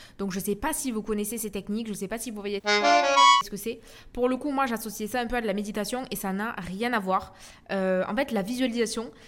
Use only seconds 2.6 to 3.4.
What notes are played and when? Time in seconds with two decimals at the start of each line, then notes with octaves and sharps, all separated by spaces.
2.66 G#3
2.83 D4 F4
3.02 C#4
3.16 B5 C#6